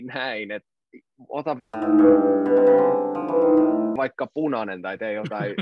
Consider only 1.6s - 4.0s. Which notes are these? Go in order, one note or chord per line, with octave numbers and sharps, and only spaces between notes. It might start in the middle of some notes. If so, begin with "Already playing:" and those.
A2
G#2
G2
B2
C3
C#3
D3
F3
E3
D#3
A2